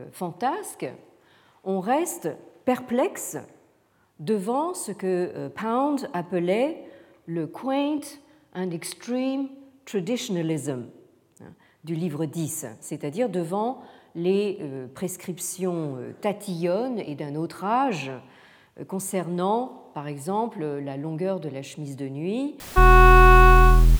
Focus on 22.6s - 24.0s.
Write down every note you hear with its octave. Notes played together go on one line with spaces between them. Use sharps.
E1 F#4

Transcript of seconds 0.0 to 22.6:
fantasque, on reste perplexe devant ce que Pound appelait le quaint and extreme traditionalism hein, du livre 10, c'est-à-dire devant les prescriptions tatillonnes et d'un autre âge concernant, par exemple, la longueur de la chemise de nuit